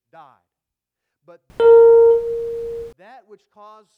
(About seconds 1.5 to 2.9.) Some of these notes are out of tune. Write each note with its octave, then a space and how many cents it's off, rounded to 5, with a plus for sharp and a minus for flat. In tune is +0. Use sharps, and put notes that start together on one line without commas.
A#4 -15
A#4 -5